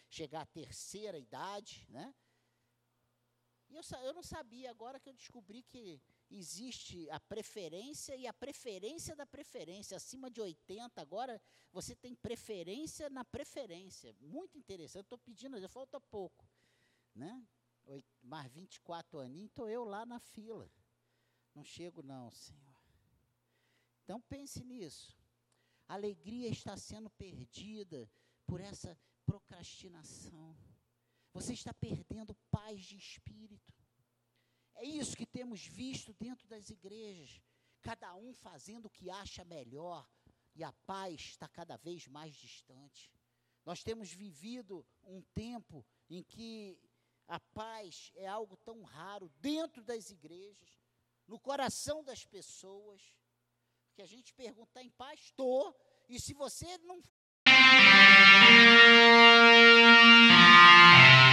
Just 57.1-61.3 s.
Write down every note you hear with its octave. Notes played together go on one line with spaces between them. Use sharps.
C4
G3
A#3
F3
C3